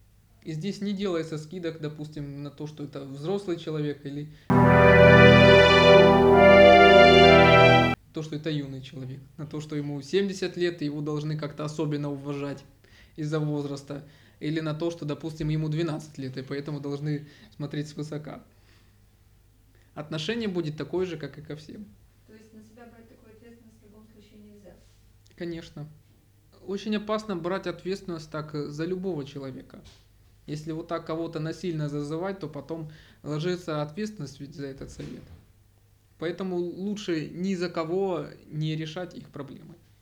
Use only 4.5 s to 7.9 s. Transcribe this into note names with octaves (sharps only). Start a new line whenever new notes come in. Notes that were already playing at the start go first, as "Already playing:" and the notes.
Already playing: E2 B2 G3
B4 D5
B4 D5
D5 F5
D5 F5
E5 G5